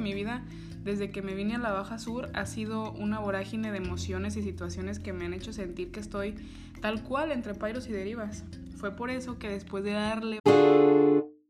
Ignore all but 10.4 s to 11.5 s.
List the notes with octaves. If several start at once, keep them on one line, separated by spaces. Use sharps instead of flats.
D3 D4 F4 F#4 G#4 A4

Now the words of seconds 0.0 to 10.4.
mi vida desde que me vine a la Baja Sur ha sido una vorágine de emociones y situaciones que me han hecho sentir que estoy tal cual entre pairos y derivas. Fue por eso que después de darle